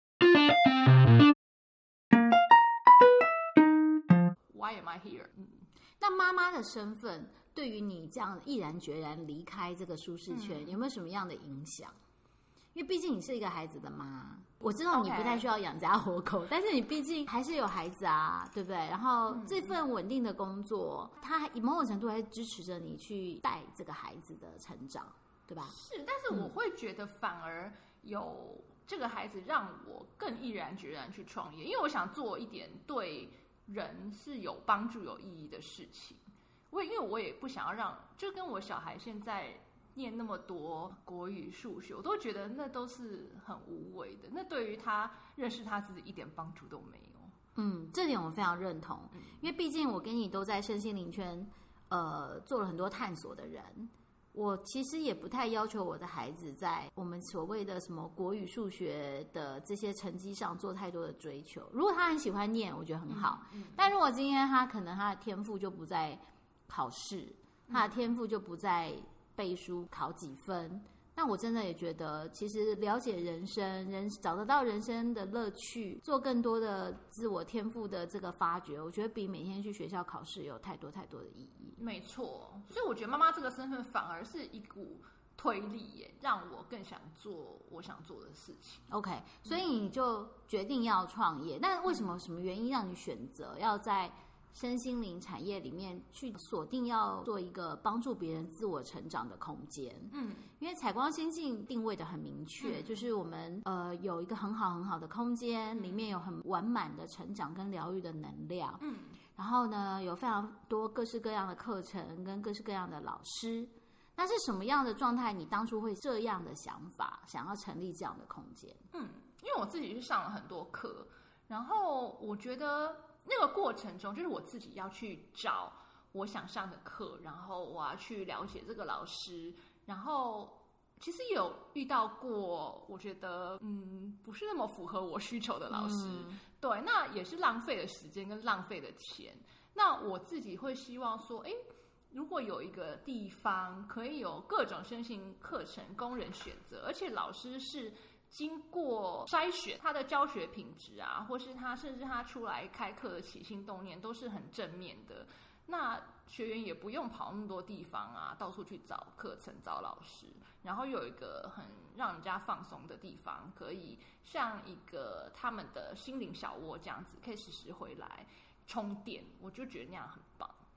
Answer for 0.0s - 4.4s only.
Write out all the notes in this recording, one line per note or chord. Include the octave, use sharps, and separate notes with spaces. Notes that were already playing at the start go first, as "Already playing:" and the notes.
F4
D4
F5
C4
C3
A#2
D4
A#3
F5
A#5
B5
B4
E5
D#4
F3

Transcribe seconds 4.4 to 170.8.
，Why am I here？嗯，那妈妈的身份对于你这样毅然决然离开这个舒适圈，有没有什么样的影响？因为毕竟你是一个孩子的妈，我知道你不太需要养家活口，但是你毕竟还是有孩子啊，对不对？然后这份稳定的工作，它某种程度还是支持着你去带这个孩子的成长，对吧？是，但是我会觉得反而有这个孩子让我更毅然决然去创业，因为我想做一点对人是有帮助、有意义的事情。我因为我也不想要让，就跟我小孩现在。念那么多国语、数学，我都觉得那都是很无谓的。那对于他认识他自己一点帮助都没有。嗯，这点我非常认同。因为毕竟我跟你都在身心灵圈，呃，做了很多探索的人。我其实也不太要求我的孩子在我们所谓的什么国语、数学的这些成绩上做太多的追求。如果他很喜欢念，我觉得很好。但如果今天他可能他的天赋就不在考试，他的天赋就不在。背书考几分，那我真的也觉得，其实了解人生，人找得到人生的乐趣，做更多的自我天赋的这个发掘，我觉得比每天去学校考试有太多太多的意义。没错，所以我觉得妈妈这个身份反而是一股推力耶，让我更想做我想做的事情。OK，所以你就决定要创业。那为什么？什么原因让你选择要在身心灵产业里面去锁定要做一个帮助别人自我成长的空间？嗯，因为采光先进定位的很明确，就是我们呃有一个很好很好的空间，里面有很完满的成长跟疗愈的能量。嗯，然后呢，有非常多各式各样的课程跟各式各样的老师。那是什么样的状态？你当初会这样的想法，想要成立这样的空间？嗯，因为我自己是上了很多课，然后我觉得那个过程中，就是我自己要去找我想上的课，然后我要去了解这个老师，然后其实也有遇到过，我觉得嗯不是那么符合我需求的老师，对，那也是浪费了时间跟浪费了钱。那我自己会希望说，诶，如果有一个地方可以有各种身心课程供人选择，而且老师是经过筛选，他的教学品质啊，或是他甚至他出来开课的起心动念都是很正面的。那学员也不用跑那么多地方啊，到处去找课程、找老师，然后有一个很让人家放松的地方，可以像一个他们的心灵小窝这样子，可以时时回来充电。我就觉得那样很棒。